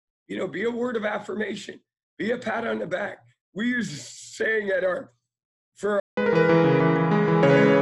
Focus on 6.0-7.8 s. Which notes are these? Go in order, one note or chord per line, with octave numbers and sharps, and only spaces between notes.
G#3 B4
A#4
E3 B4
E3
C#3
E3
E3
G#3
E3
C#3 C#5
B4
G#3 C#5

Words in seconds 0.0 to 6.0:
you know, be a word of affirmation, be a pat on the back. We use saying at our, for